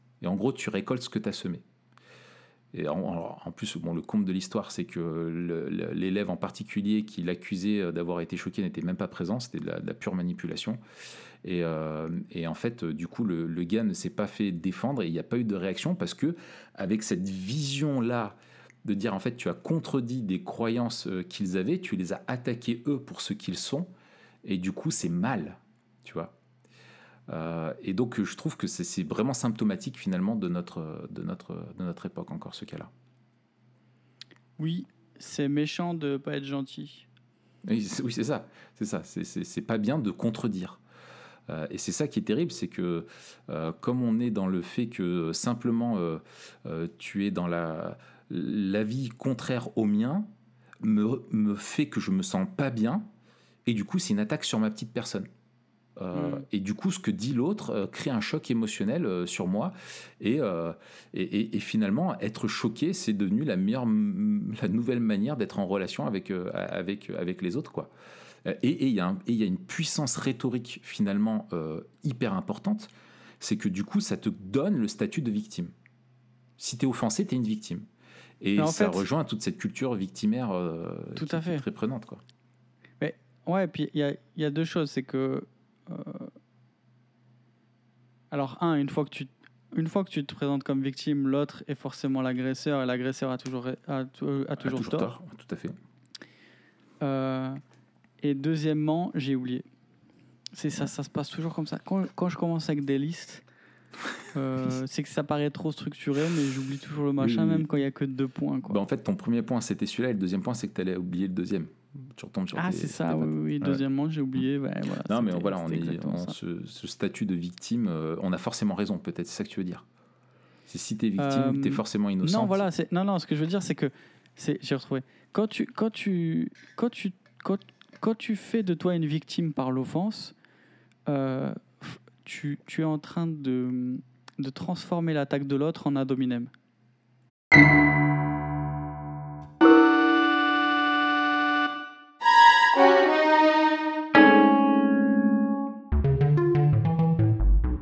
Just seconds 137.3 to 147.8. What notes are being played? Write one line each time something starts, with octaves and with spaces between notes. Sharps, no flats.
D2 B6 C7
D4 E4 G4 A#4 F#5
A#5 B5 G#6
C#4 F#4 G4
D#4
G#3 A3 C4 C#4 D#4 D5
D2
C#3
D3
F4
D3
A2
E3
E3
A2
G1
B1